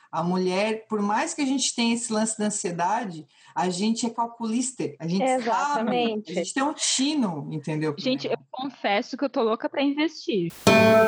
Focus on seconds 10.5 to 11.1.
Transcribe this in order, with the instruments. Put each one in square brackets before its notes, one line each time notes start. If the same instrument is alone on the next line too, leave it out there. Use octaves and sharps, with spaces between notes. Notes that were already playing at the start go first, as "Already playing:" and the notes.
[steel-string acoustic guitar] A3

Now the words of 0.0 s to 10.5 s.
A mulher, por mais que a gente tenha esse lance da ansiedade, a gente é calculista. A gente Exatamente. sabe. A gente tem um tino, entendeu? Gente, eu confesso que eu tô louca para investir.